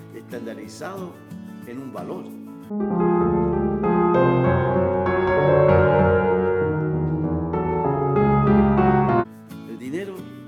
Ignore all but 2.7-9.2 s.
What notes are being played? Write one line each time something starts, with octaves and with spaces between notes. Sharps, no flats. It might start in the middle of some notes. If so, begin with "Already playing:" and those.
Already playing: G#3
G4
F3
G#4
D2 A4
G#3 G4
F3 G#4
C3 C5
F#2 C#5
F#2
F#3 C#5
C#5
D3
C5
F#2 A#4
F#2 A#4
F#3
D#3
E2
E2
F#3 A4
C#3 G#4
C#2 G#4
C#2 G4
F#3 F#4
B2 F4